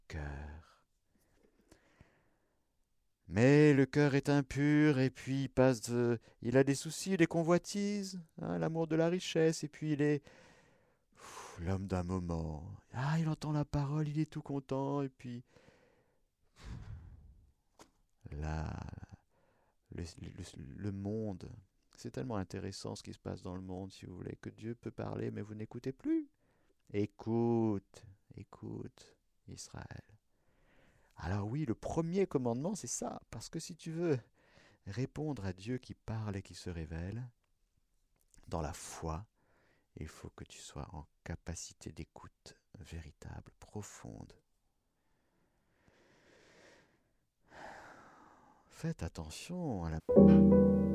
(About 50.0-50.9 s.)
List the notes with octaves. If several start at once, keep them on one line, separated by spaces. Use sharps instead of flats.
B4
E2 D3 G3 A#3 C#5
B4